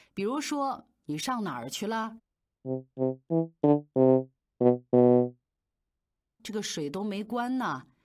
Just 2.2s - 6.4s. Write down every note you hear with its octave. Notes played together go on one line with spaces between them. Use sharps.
C3
C3
E3
D3
C3
B2
B2